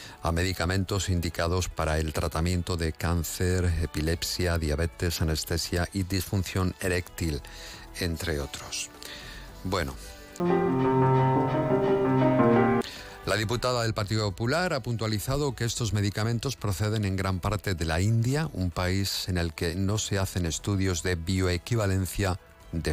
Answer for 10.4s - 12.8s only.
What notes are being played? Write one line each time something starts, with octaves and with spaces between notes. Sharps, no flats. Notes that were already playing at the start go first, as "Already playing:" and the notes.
Already playing: F3
G4
C3
C3
C3
C3
D3
D#4
G3
G3
C3
D#4
A#2
G4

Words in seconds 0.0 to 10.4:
a medicamentos indicados para el tratamiento de cáncer, epilepsia, diabetes, anestesia y disfunción eréctil, entre otros. Bueno,